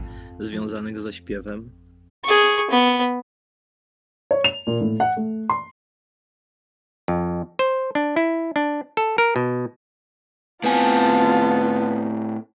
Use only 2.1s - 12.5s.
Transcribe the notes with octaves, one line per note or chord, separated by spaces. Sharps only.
G#4 C#6
B3
C#5
F7
A#2
A2
F#5
A3
C6
F2
C5
D4
E4
D4
A4
A#4
B2
A2 B3 C4 F4 G#5 A5